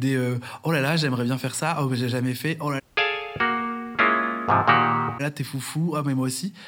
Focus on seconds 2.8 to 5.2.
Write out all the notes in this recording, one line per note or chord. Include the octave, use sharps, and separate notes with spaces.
G#4 A4 D5 F5 G#5 A5
A#3 F#4
G#3 A#3 C#4 E4 F4
G#2 C3 F3
A#2 D#3 A#3 F#4 G4